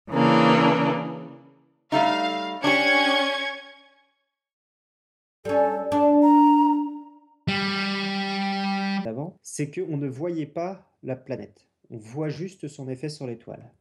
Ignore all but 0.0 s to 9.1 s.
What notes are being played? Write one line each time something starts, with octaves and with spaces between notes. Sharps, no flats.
C#3 E3 A#3 D4
G3 A3 D#4 F5
C#4 D4 G4 C#6 G#6
G3 C#4 A4
D4 A5
A#5
G3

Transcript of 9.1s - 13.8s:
avant, c'est qu'on ne voyait pas la planète on voit juste son effet sur l'étoile.